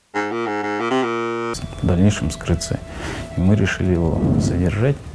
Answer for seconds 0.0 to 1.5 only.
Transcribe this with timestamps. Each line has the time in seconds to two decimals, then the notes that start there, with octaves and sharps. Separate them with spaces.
0.14 G#2
0.31 A#2
0.46 G#2
0.63 G#2
0.80 A#2
0.91 C3
1.03 A#2